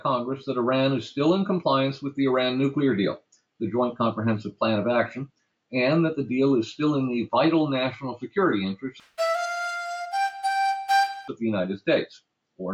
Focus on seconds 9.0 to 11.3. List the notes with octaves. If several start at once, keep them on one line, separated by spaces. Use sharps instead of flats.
E5
F5
G5
G5
G5